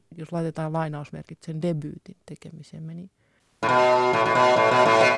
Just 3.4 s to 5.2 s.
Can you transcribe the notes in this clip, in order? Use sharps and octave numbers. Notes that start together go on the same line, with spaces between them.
A2
B2
A2
A2
B2
A2
B2
A2
B2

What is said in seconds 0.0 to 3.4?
jos laitetaan lainausmerkit, sen debyytin tekemiseen meni,